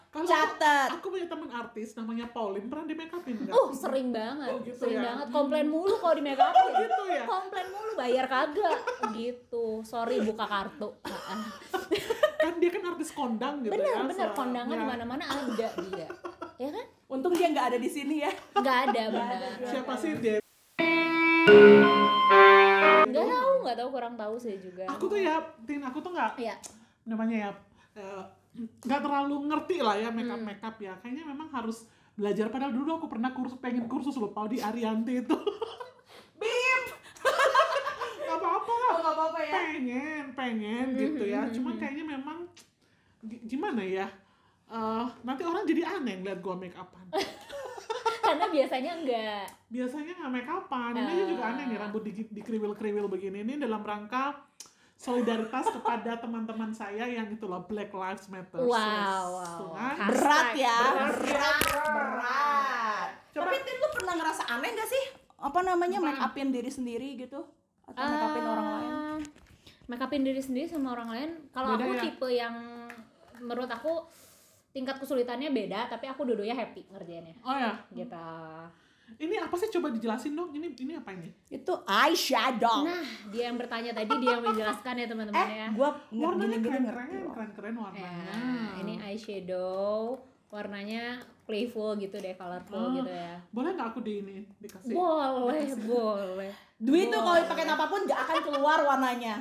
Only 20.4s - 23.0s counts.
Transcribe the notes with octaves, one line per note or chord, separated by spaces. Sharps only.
E4
G#3 C#4 G#4
C6
G3
E2 G2 D#4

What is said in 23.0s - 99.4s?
nggak tahu nggak tahu kurang tahu saya juga Aku tuh ya, Tin, aku tuh nggak Iya. namanya ya eh, nggak terlalu ngerti lah ya Hmm. makeup makeup ya. Kayaknya memang harus belajar. Padahal dulu aku pernah kursus pengen kursus loh Pau di Arianti itu. Bim. Gak apa-apa. Oh, nggak apa-apa ya. pengen pengen gitu ya cuman kayaknya memang gi- gimana ya Eh, nanti orang jadi aneh ngeliat gua make upan biasanya enggak biasanya nggak make upan ini aja juga aneh nih rambut di, di kriwil kriwil begini ini dalam rangka solidaritas kepada teman-teman saya yang itulah Black Lives Matter wow wow kan? Berat ya. Berat. Berat. Berat. Coba- Tapi Tin lu pernah ngerasa aneh gak sih? Apa namanya make upin diri sendiri gitu? Atau make upin orang lain? Eh, make upin diri sendiri sama orang lain kalau aku ya? tipe yang menurut aku tingkat kesulitannya beda tapi aku dua-duanya happy ngerjainnya. Oh ya? Gitu. Ini apa sih? Coba dijelasin dong. Ini ini apa ini? Itu eyeshadow. nah dia yang bertanya tadi dia yang menjelaskan ya teman-teman eh, ya. Gua warnanya keren ngerti. keren keren keren warnanya. Ya, ini eyeshadow, warnanya playful gitu deh, colorful Ah, gitu ya. boleh nggak aku di ini dikasih? Boleh, boleh, Dwi tuh kalau dipakai apa pun gak akan keluar warnanya.